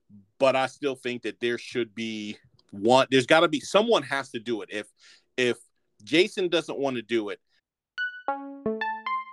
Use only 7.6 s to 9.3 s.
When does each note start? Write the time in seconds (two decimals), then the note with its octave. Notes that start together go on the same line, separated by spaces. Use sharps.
7.98 F#6
8.28 C#4
8.66 A3
8.81 A5
9.06 C6